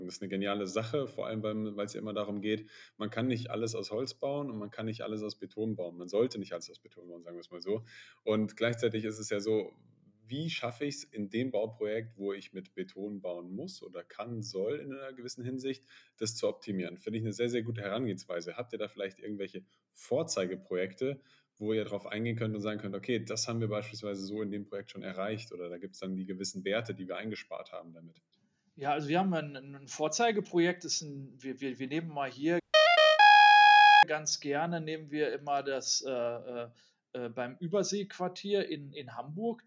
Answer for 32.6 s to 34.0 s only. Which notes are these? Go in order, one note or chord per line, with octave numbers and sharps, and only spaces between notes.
D#5
F5
D#5
G#5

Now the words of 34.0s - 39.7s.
ganz gerne, nehmen wir immer das äh, äh beim Überseequartier in, in Hamburg.